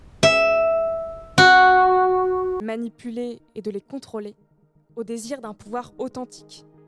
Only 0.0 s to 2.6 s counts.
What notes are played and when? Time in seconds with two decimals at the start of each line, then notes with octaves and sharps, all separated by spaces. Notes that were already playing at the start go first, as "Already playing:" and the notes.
0.23 E5
1.38 F#4